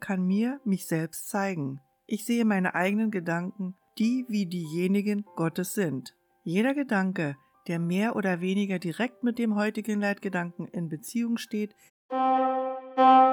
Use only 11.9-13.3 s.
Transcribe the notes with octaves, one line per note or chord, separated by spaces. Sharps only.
C4
C4